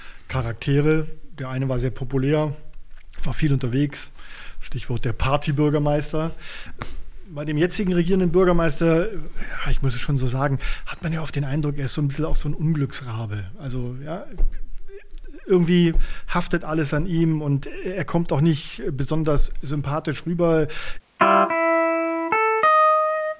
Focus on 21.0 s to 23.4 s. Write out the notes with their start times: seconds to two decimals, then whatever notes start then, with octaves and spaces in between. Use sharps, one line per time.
21.21 G3 E4 F4
21.50 E4
22.32 A4
22.63 D#5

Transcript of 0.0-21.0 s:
Charaktere. Der eine war sehr populär, war viel unterwegs. Stichwort der Partybürgermeister. Bei dem jetzigen regierenden Bürgermeister, ja, ich muss es schon so sagen, hat man ja oft den Eindruck, er ist so ein bisschen auch so ein Unglücksrabe. Also ja, irgendwie haftet alles an ihm und er kommt auch nicht besonders sympathisch rüber.